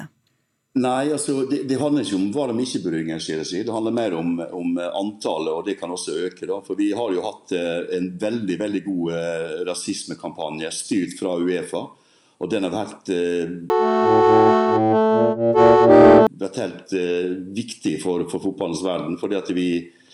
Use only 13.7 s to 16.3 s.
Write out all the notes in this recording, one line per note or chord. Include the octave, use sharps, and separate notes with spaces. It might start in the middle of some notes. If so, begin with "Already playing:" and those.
Already playing: F#4 A4
A3
A2
A2
A3
A2
A3
A#2
A#2
A#2 F#4 A4
A#2
D#4 G4
A3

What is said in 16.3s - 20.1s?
vært helt viktig for, for, fotballens verden. fordi at vi,